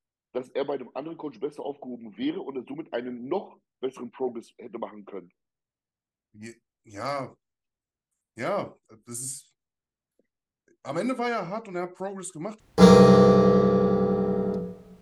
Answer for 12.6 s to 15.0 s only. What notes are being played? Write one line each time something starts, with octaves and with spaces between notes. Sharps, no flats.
B1 G2 C3 A#3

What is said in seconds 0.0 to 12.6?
dass er bei einem anderen Coach besser aufgehoben wäre und er somit einen noch besseren Progress hätte machen können. Ja, ja, das ist. Am Ende war er hart und er hat Progress gemacht.